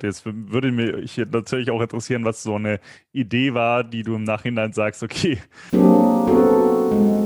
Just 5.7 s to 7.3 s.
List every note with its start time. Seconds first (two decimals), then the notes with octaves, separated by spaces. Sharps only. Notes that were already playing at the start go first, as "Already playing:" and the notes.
5.73 F#3 A#3 C4 D4 G4 G#4
6.27 B3 C4 F#4 A4
6.92 G#3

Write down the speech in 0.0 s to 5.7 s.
Jetzt würde mich natürlich auch interessieren, was so eine Idee war, die du im Nachhinein sagst, okay,